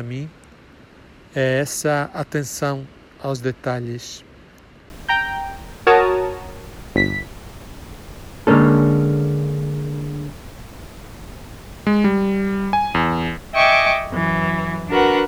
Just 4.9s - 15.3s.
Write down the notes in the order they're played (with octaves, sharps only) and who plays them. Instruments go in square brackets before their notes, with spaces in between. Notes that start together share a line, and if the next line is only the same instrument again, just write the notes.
[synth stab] G5 A#5 G6
F#4 A#4 C#5 A5 A#5 D#6
G1 B6
[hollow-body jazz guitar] D3 G#3 A#3 C#4 A4
[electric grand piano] G#3
G3
G#5
E2
[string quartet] D#5 E5 G5 G#5 C#6 D6
F#2 E3
D4 F#4 A#4 B4 F#5